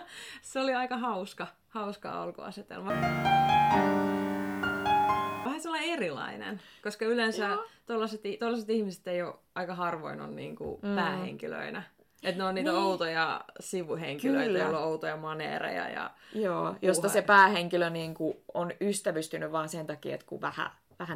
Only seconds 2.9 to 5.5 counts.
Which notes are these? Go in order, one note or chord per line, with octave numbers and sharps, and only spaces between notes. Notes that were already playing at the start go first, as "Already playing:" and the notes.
Already playing: D#2 D3 F3 A#3 D#5
F5
G5
G#5
G#2 G3 D4 A#5
F6
G#5
C6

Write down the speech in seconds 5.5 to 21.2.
Vähän sellainen erilainen, koska yleensä tollaset, tollaset ihmiset ei ole aika harvoin on niin kuin mm. päähenkilöinä. Että ne on niitä Niin. outoja sivuhenkilöitä, Kyllä. joilla on outoja maneereja. Ja... Joo, josta se päähenkilö niin kuin on ystävystynyt vaan sen takia, että kun vähän, vähän